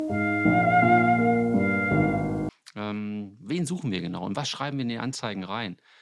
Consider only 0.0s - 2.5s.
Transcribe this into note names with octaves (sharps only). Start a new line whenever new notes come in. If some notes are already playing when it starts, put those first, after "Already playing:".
Already playing: D#4
G#2 F5
A#1
A#2
A#3
G2 F5
G#1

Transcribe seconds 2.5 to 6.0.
Ähm, wen suchen wir genau und was schreiben wir in die Anzeigen rein?